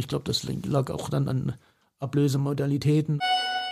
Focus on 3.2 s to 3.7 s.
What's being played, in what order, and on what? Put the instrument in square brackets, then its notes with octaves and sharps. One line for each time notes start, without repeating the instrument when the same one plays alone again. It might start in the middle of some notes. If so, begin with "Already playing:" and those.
Already playing: [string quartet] F#5